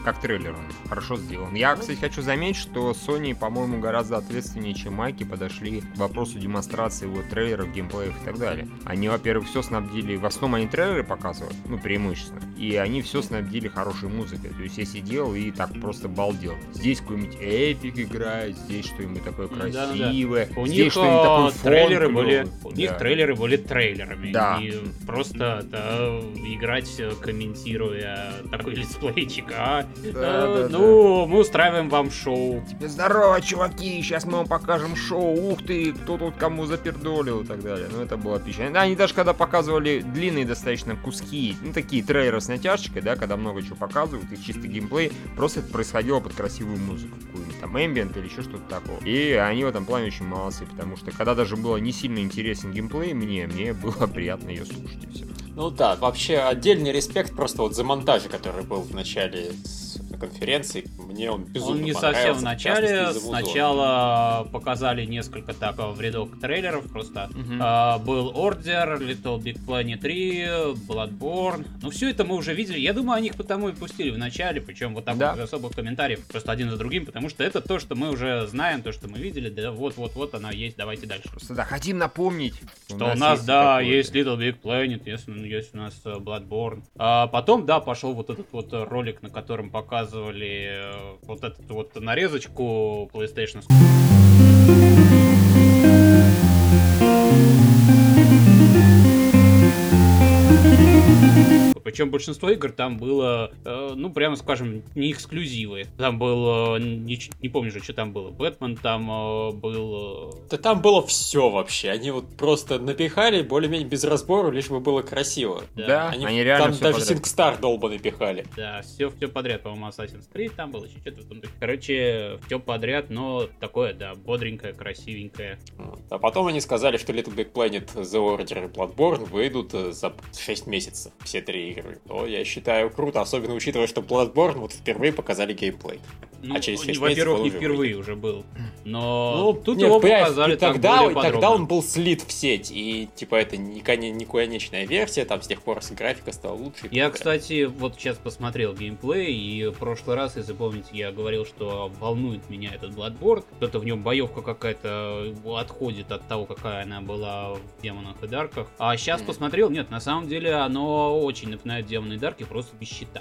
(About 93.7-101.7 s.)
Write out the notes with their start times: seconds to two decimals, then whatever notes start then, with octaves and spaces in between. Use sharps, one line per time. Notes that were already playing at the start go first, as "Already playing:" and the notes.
Already playing: C3
93.81 F3
94.10 G2
94.39 C4
94.68 G2 F4
94.82 F4
94.97 F3 D#4
95.11 C4
95.27 G2
95.55 C4
95.84 G2 D#4
96.14 F3
96.42 F2
96.72 F3
97.01 A#3 F4
97.30 C3
97.59 A#2
97.89 C4
98.17 A#2 D#4
98.31 C4
98.46 G3
98.60 D#4
98.75 G2 F4
99.04 C4
99.33 G2 C4
99.62 F3
99.92 F2
100.21 C4
100.49 F2 D#4
100.64 D#4
100.72 C4
100.78 F3 D#4
100.87 F4
100.94 D#4
101.08 A#2 D#4
101.23 C4
101.36 C4 D#4
101.51 D#4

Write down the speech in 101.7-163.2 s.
Причем большинство игр там было, э, ну, прямо скажем, не эксклюзивы. Там был, э, не, не помню же, что там было. Бэтмен там был... Да там было все вообще. Они вот просто напихали более-менее без разбора, лишь бы было красиво. Да, Они, они, реально там даже подряд. SingStar долбанный пихали. Да, все, все подряд, по-моему, Assassin's Creed там было, еще что-то. Короче, все подряд, но такое, да, бодренькое, красивенькое. А потом они сказали, что Little Big Planet, The Order и Bloodborne выйдут э, за 6 месяцев, все три игры. То я считаю круто, особенно учитывая, что Bloodborne вот впервые показали геймплей. Ну, А через шесть во-первых, месяцев не впервые уже был. Но тут нет, его понимаешь, показали и так тогда, более и тогда подробно. он был слит в сеть, и типа это не, коне- не конечная версия, там с тех пор графика стала лучше. Я, кстати, вот сейчас посмотрел геймплей, и в прошлый раз, если помните, я говорил, что волнует меня этот Bloodborne. Что-то в нем боевка какая-то отходит от того, какая она была в Демонах и Дарках. А сейчас Мгм. посмотрел, нет, на самом деле оно очень напоминает Демоны и Дарки, просто без щита.